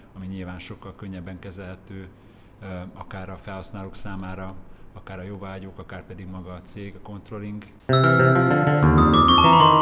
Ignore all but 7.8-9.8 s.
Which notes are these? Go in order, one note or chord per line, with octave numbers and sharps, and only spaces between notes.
C3 E6
E3 F6
C3
F3
D3
D3
D#2
F2 D#6
F2 D6
F2 C#6
A5
E3 A#5
B5
D#3 C6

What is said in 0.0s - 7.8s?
ami nyilván sokkal könnyebben kezelhető, akár a felhasználók számára, akár a jóvágyók, akár pedig maga a cég, a controlling